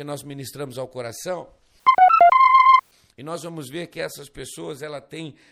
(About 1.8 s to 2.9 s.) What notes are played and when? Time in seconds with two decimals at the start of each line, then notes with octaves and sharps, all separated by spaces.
1.87 C6
1.98 F#5
2.09 E6
2.21 F5
2.32 C6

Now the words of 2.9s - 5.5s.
e nós vamos ver que essas pessoas ela tem